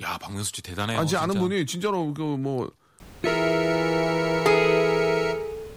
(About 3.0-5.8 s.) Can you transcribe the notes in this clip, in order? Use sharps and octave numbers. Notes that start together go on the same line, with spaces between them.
E3 F4 G#4 A#4 E5 C#7
G#4 A4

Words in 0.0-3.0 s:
야, 박명수 씨 대단해요. 아니, 제 아는. 분이 진짜로 그 뭐